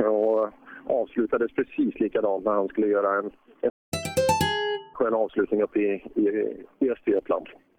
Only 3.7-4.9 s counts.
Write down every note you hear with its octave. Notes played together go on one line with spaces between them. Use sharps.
E5
G5
C5
A5
G#4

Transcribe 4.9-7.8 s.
skön avslutning uppe i, i, i Östergötland.